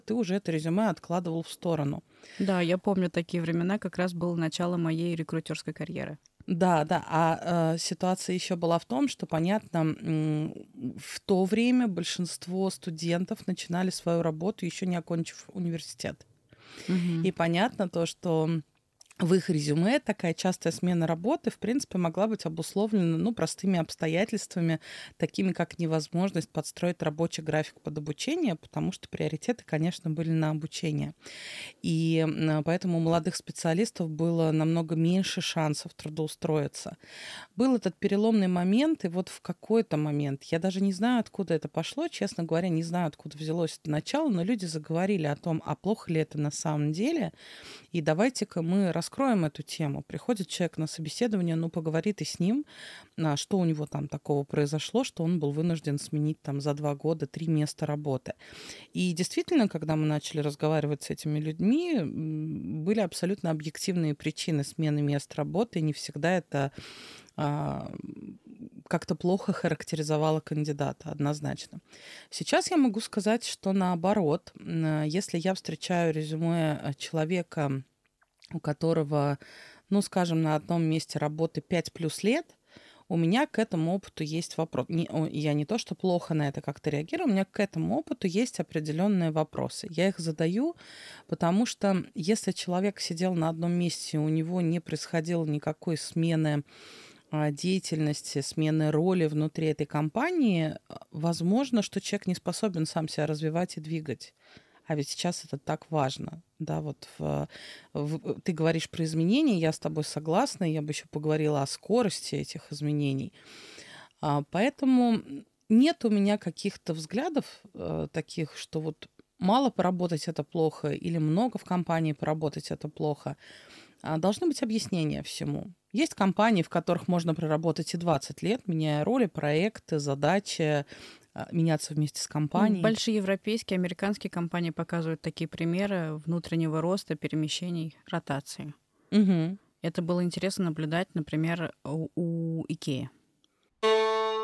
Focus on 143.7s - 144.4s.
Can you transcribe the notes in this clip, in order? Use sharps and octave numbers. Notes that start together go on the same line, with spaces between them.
A3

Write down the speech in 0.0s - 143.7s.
ты уже это резюме откладывал в сторону. Да, я помню такие времена, как раз было начало моей рекрутерской карьеры. Да, да. А э, ситуация еще была в том, что, понятно, в то время большинство студентов начинали свою работу еще не окончив университет. Угу. И понятно то, что в их резюме такая частая смена работы, в принципе, могла быть обусловлена ну, простыми обстоятельствами, такими как невозможность подстроить рабочий график под обучение, потому что приоритеты, конечно, были на обучение. И поэтому у молодых специалистов было намного меньше шансов трудоустроиться. Был этот переломный момент, и вот в какой-то момент, я даже не знаю, откуда это пошло, честно говоря, не знаю, откуда взялось это начало, но люди заговорили о том, а плохо ли это на самом деле, и давайте-ка мы раскроем эту тему. Приходит человек на собеседование, ну, поговорит и с ним, а, что у него там такого произошло, что он был вынужден сменить там за два года три места работы. И действительно, когда мы начали разговаривать с этими людьми, были абсолютно объективные причины смены мест работы, и не всегда это а, как-то плохо характеризовала кандидата, однозначно. Сейчас я могу сказать, что наоборот, если я встречаю резюме человека, у которого, ну, скажем, на одном месте работы 5 плюс лет, у меня к этому опыту есть вопрос. Не, я не то, что плохо на это как-то реагирую, у меня к этому опыту есть определенные вопросы. Я их задаю, потому что если человек сидел на одном месте, у него не происходило никакой смены а, деятельности, смены роли внутри этой компании, возможно, что человек не способен сам себя развивать и двигать. А ведь сейчас это так важно. Да, вот в, в, ты говоришь про изменения, я с тобой согласна, я бы еще поговорила о скорости этих изменений. А, поэтому нет у меня каких-то взглядов а, таких, что вот мало поработать это плохо или много в компании поработать это плохо. А, должны быть объяснения всему. Есть компании, в которых можно проработать и 20 лет, меняя роли, проекты, задачи, а, меняться вместе с компанией. Большие европейские, американские компании показывают такие примеры внутреннего роста, перемещений, ротации. Угу. Это было интересно наблюдать, например, у, у Икеи.